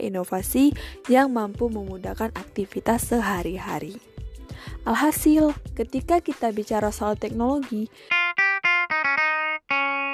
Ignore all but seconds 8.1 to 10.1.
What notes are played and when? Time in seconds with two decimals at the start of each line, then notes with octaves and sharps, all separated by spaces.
8.11 F4
8.38 G4
8.65 F4
8.91 D#4
9.04 C#4
9.18 D#4
9.71 C#4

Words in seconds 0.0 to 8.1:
inovasi yang mampu memudahkan aktivitas sehari-hari. Alhasil, ketika kita bicara soal teknologi,